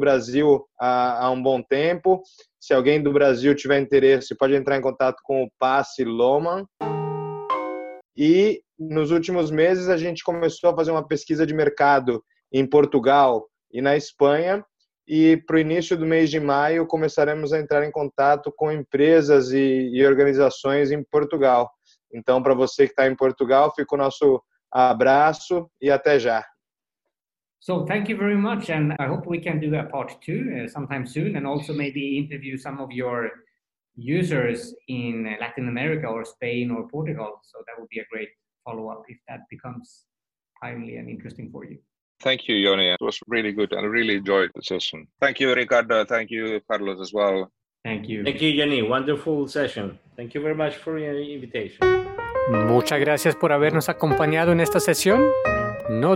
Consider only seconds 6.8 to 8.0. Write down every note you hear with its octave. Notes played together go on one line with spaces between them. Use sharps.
D#3 A3 G#4 A4 G5 A#5
D#4 F#4 C5 F#5 C6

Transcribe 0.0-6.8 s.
Brasil há, há, um bom tempo. Se alguém do Brasil tiver interesse, pode entrar em contato com o Passe Loman.